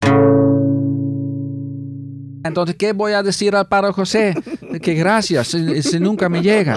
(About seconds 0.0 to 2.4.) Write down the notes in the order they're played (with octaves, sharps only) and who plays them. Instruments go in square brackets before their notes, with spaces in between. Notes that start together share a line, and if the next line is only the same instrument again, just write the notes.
[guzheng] A2 C#3